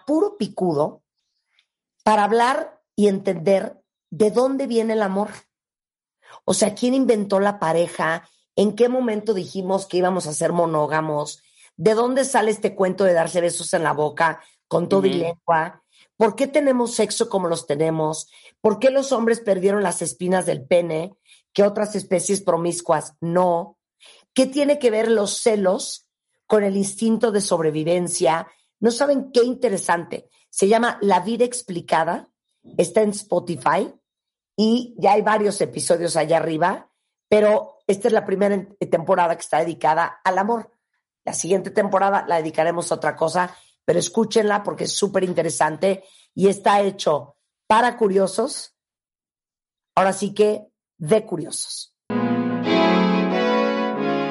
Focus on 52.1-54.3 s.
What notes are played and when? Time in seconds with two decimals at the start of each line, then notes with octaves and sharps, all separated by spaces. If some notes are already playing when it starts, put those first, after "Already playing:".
Already playing: A#2 F3 G#3 B3
52.65 F#3 A3 C4 E4 G#4
53.30 A3 C#4 F#4 B4
53.93 D#3 G#3 C#4 F4 G#4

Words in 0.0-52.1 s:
puro picudo para hablar y entender de dónde viene el amor. O sea, quién inventó la pareja, en qué momento dijimos que íbamos a ser monógamos, de dónde sale este cuento de darse besos en la boca con todo y lengua, por qué tenemos sexo como los tenemos, por qué los hombres perdieron las espinas del pene, que otras especies promiscuas no. ¿Qué tiene que ver los celos con el instinto de sobrevivencia? No saben qué interesante. Se llama La vida explicada. Está en Spotify y ya hay varios episodios allá arriba, pero esta es la primera temporada que está dedicada al amor. La siguiente temporada la dedicaremos a otra cosa, pero escúchenla porque es súper interesante y está hecho para curiosos. Ahora sí que de curiosos.